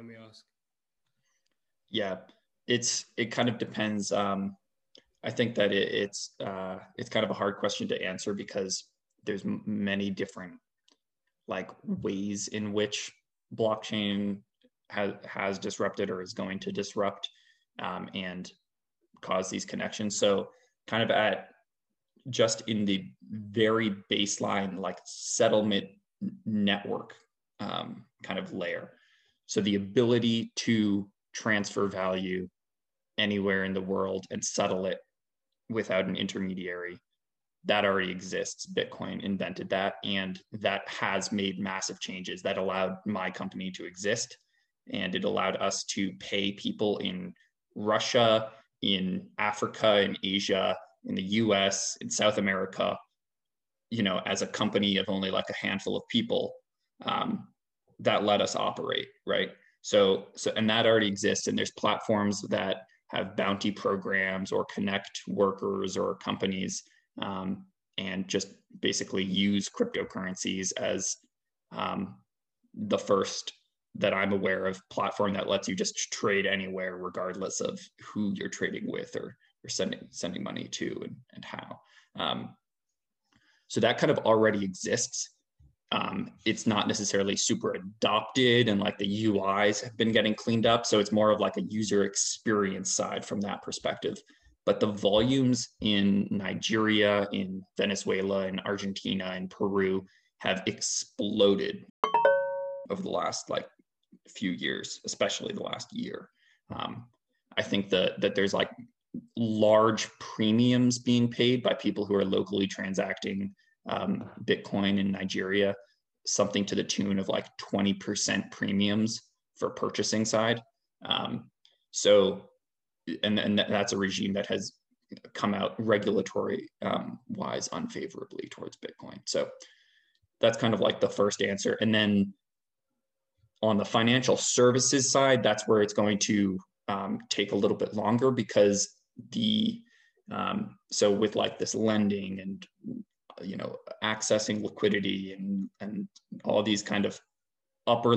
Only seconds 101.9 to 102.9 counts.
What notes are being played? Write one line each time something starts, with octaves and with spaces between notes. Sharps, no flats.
C#6
A#5
C#5